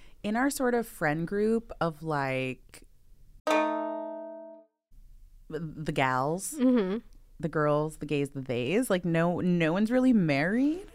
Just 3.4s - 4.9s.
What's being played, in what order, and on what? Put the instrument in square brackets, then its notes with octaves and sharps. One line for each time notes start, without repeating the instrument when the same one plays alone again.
[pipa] A3 D#4